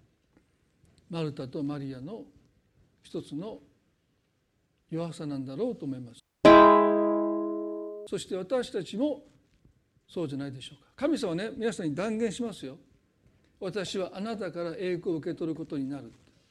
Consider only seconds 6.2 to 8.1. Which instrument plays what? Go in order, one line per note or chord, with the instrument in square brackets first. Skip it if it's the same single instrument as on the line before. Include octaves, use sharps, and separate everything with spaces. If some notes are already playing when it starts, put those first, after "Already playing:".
[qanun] G#3 E4 G5